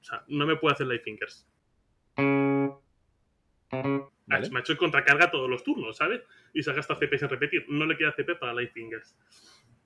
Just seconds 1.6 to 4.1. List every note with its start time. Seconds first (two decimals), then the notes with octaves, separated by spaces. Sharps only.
2.18 C#3
3.73 C3
3.84 C#3